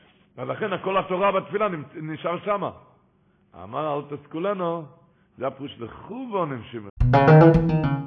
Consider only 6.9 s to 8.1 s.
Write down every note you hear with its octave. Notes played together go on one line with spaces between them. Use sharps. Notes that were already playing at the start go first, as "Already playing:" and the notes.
B2
C#3
D#3
E3
E3
D#3
C#3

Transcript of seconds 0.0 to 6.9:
ולכן כל התורה בתפילה נשאר שמה. אמר אל תסכולנו, זה הפירוש לחובונים שימו